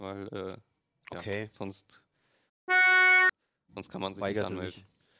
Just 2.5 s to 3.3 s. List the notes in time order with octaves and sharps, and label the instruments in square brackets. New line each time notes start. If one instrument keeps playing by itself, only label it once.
[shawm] F#4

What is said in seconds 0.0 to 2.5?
weil äh, ja, Okay. sonst